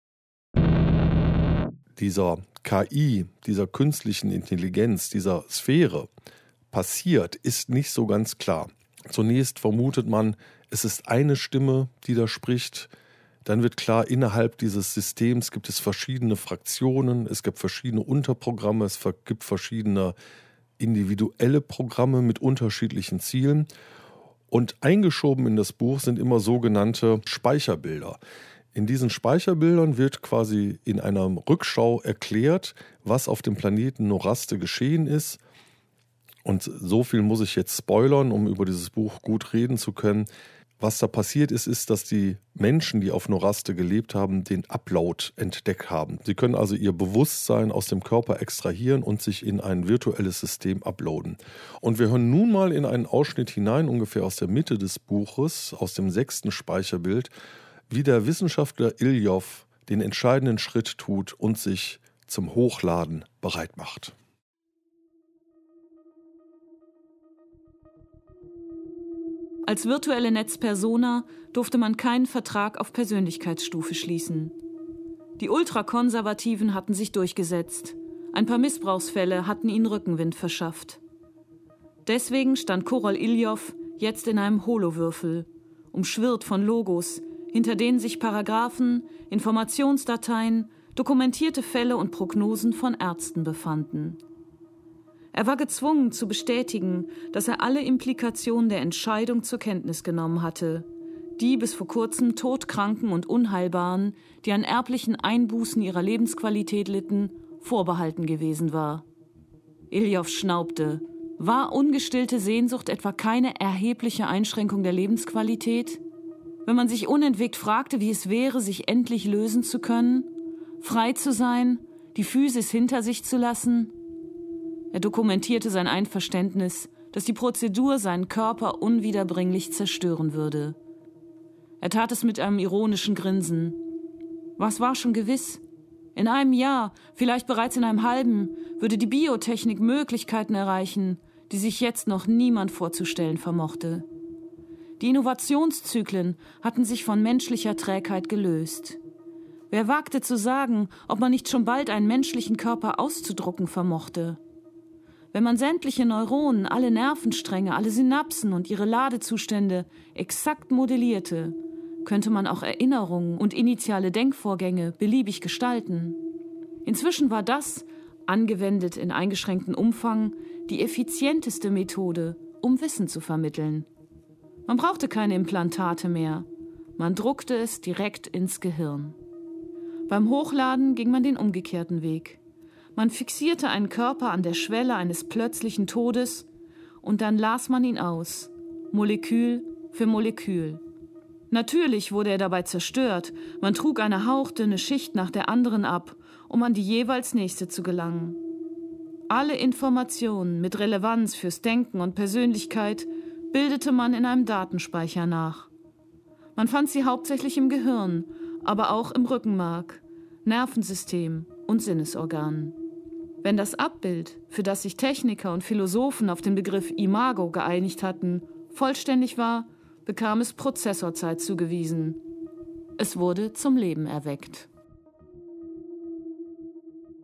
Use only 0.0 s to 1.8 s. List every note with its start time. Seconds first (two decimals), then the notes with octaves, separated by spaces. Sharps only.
0.56 D#1 C#2 E3